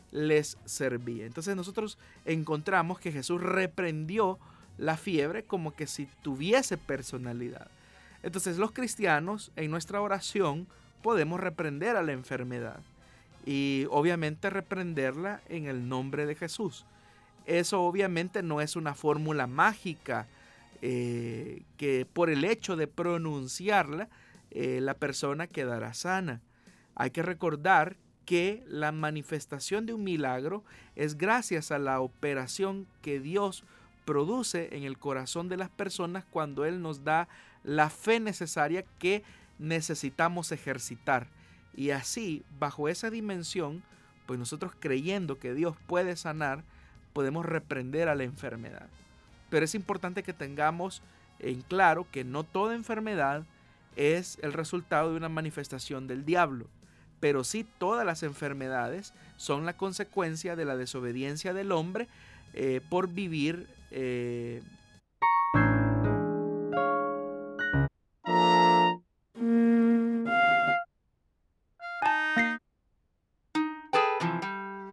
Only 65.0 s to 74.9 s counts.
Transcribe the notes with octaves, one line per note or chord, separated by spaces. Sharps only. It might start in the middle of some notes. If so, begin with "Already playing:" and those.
A#5 C#6 C#7
A1 D4 E6 G6 G#6 C7
G#3
C#5 F5
F#6 A#6
C#2
F3 A#3 D4 A4 E5 A#5
A#3
F5
F5
D#4 G#5 A5
A#3 A#6 C7
D#4
G#4 A4 B4 G5
C3 E3 F3
G3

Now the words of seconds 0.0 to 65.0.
les servía. Entonces nosotros encontramos que Jesús reprendió la fiebre como que si tuviese personalidad. Entonces los cristianos en nuestra oración podemos reprender a la enfermedad y obviamente reprenderla en el nombre de Jesús. Eso obviamente no es una fórmula mágica eh, que por el hecho de pronunciarla eh, la persona quedará sana. Hay que recordar que la manifestación de un milagro es gracias a la operación que Dios produce en el corazón de las personas cuando Él nos da la fe necesaria que necesitamos ejercitar. Y así, bajo esa dimensión, pues nosotros creyendo que Dios puede sanar, podemos reprender a la enfermedad. Pero es importante que tengamos en claro que no toda enfermedad es el resultado de una manifestación del diablo, pero sí todas las enfermedades son la consecuencia de la desobediencia del hombre eh, por vivir eh,